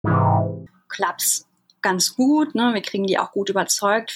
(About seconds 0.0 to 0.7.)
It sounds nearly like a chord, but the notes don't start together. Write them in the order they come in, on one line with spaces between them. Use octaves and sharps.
G#2 E3 C3